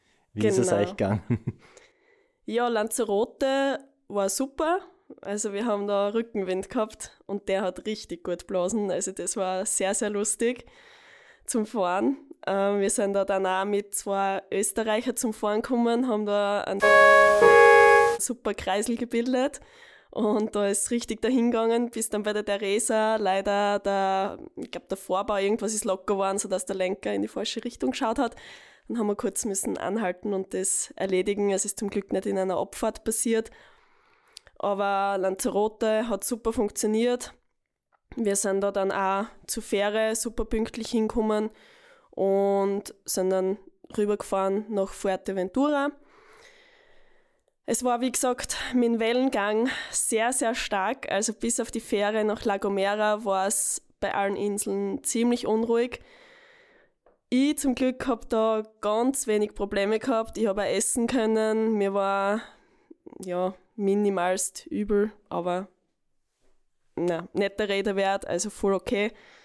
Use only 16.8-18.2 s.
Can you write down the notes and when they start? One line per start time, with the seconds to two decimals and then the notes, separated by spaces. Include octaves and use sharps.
16.82 G#3 C#5
17.42 G#4 A#4 C#5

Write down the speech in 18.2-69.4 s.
super Kreisel gebildet und da ist richtig dahin gegangen, bis dann bei der Theresa leider der, ich glaube der Vorbau irgendwas ist locker geworden, sodass der Lenker in die falsche Richtung geschaut hat. Dann haben wir kurz müssen anhalten und das erledigen. Es ist zum Glück nicht in einer Abfahrt passiert. Aber Lanzarote hat super funktioniert. Wir sind da dann auch zur Fähre super pünktlich hingekommen und sind dann rübergefahren nach Fuerteventura. Es war, wie gesagt, mit dem Wellengang sehr, sehr stark. Also bis auf die Fähre nach La Gomera war es bei allen Inseln ziemlich unruhig. Ich zum Glück habe da ganz wenig Probleme gehabt. Ich habe essen können. Mir war ja minimalst übel, aber na, nicht der Rede wert, also voll okay.